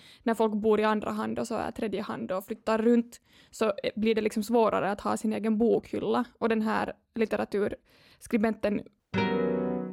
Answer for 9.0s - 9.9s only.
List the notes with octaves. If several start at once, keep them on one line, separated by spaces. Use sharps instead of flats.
E2 D#3 F#3 G3 B3 C#4 A#4